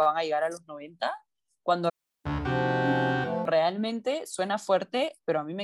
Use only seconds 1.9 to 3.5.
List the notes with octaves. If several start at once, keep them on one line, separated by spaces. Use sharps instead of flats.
D2 D4
D#2 C3 F3 F#4 G4
C#4
F3 A3 B4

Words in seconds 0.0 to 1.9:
van a llegar a los 90, cuando